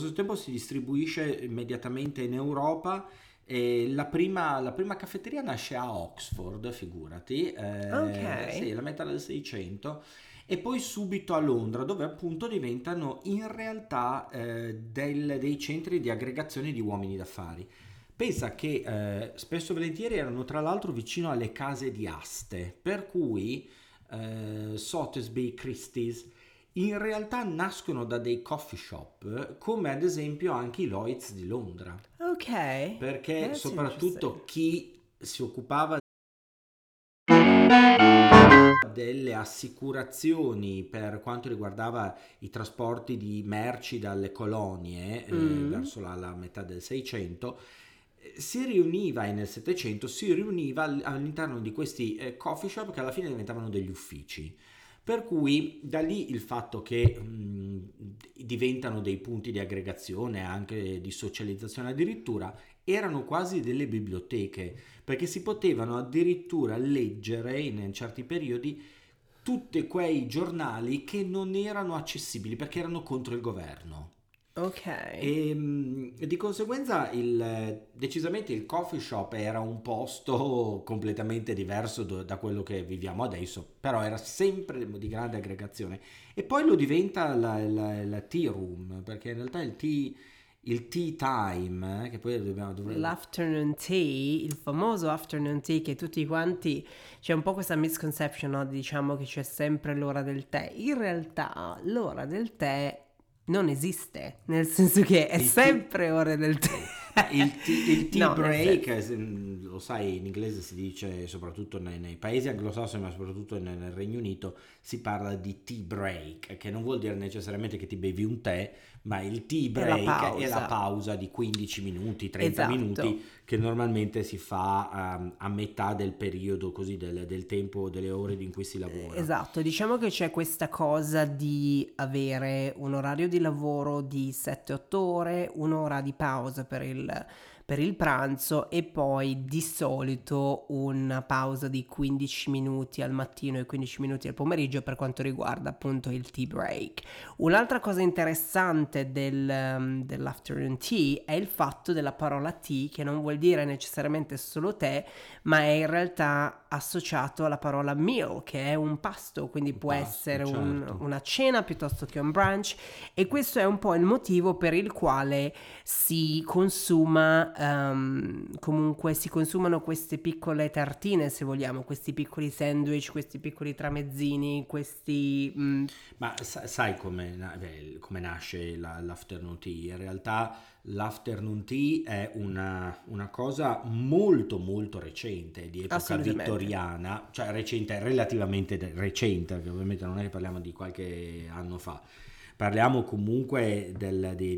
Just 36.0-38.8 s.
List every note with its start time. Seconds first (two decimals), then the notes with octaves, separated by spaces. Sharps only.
37.30 E3 A#3 F#4
37.44 F#2
37.70 B3 A#4 F#5
37.99 A2 D#4 F#5 F6
38.31 C2 G2 A3
38.50 C#3 C6 G6 B6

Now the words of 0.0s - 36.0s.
stesso tempo si distribuisce immediatamente in Europa. La, prima, la prima caffetteria nasce a Oxford, figurati, eh, Ok. sì, la metà del 600, e poi subito a Londra, dove appunto diventano in realtà eh, del- dei centri di aggregazione di uomini d'affari. Pensa che eh, spesso e volentieri erano tra l'altro vicino alle case di aste, per cui eh, Sotheby's, Christie's in realtà nascono da dei coffee shop, come ad esempio anche i Lloyds di Londra Ok. perché That's soprattutto chi si occupava